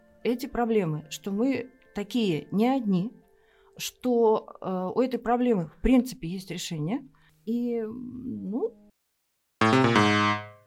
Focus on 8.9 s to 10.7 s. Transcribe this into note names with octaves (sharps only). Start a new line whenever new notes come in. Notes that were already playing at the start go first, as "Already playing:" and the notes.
A2
C3
A#2
G#2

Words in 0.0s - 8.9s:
эти проблемы, что мы такие не одни, что э, у этой проблемы в принципе есть решение. И, ну,